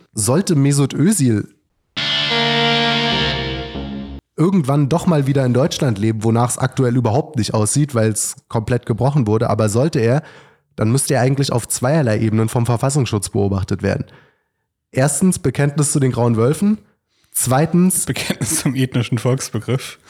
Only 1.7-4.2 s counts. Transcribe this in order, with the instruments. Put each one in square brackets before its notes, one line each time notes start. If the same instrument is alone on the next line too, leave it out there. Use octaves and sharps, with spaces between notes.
[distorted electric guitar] D2 D4
[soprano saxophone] A#3
[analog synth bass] C2
C#2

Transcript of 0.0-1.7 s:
Sollte Mesut Özil